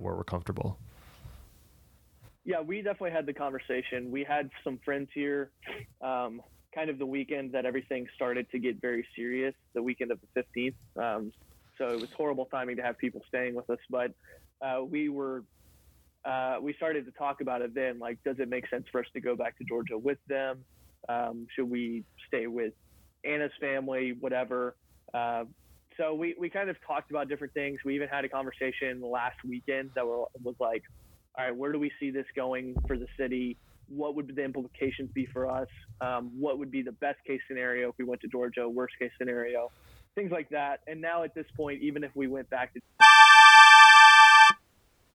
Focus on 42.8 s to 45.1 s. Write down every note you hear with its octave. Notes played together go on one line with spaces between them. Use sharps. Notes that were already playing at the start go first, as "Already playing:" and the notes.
A5 D6 G6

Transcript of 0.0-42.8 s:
where we're comfortable. Yeah, we definitely had the conversation. We had some friends here, um, kind of the weekend that everything started to get very serious, the weekend of the 15th. Um, so it was horrible timing to have people staying with us, but uh, we were uh, we started to talk about it then. Like, does it make sense for us to go back to Georgia with them? Um, should we stay with Anna's family? Whatever. Uh, so we, we kind of talked about different things. We even had a conversation last weekend that was like, all right, where do we see this going for the city? What would the implications be for us? Um, what would be the best case scenario if we went to Georgia? Worst case scenario? Things like that. And now at this point, even if we went back to